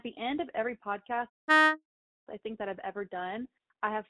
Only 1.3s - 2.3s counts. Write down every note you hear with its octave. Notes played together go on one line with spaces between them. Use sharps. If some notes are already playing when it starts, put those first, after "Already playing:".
D#4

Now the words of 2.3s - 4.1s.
I think that I've ever done, I have